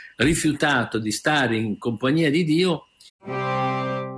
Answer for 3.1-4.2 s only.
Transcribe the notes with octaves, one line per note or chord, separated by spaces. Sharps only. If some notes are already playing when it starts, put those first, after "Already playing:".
C3 G3 C4 G4